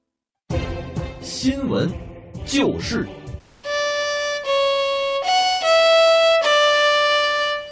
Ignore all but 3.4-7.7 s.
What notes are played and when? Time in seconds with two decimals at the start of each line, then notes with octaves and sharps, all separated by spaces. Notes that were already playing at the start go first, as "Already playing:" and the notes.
3.66 D5
4.45 C#5
5.25 F#5
5.64 E5
6.43 D5